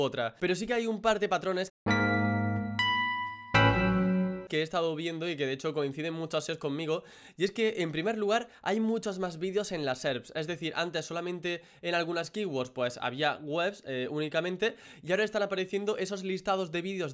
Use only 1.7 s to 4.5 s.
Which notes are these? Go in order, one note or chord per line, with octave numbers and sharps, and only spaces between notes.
G#2 A#3 A#4 B6
B5
A1 C#4 B4 G5 B5 E6
F#3